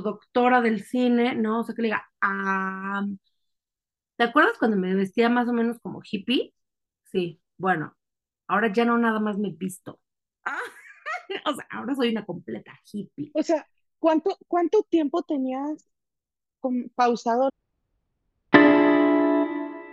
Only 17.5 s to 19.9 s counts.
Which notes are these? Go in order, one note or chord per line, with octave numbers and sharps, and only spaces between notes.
D4 E4 F4 G#4 D5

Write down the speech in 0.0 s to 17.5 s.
doctora del cine, ¿no? O sea, que le diga, ah, ¿te acuerdas cuando me vestía más o menos como hippie? Sí, bueno, ahora ya no nada más me visto. Ah, o sea, ahora soy una completa hippie. O sea, ¿cuánto, cuánto tiempo tenías pausado